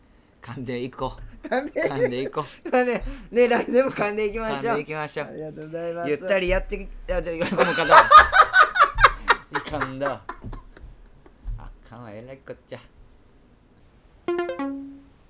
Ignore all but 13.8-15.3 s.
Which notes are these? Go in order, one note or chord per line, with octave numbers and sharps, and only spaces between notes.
F4
F4
C5
C#4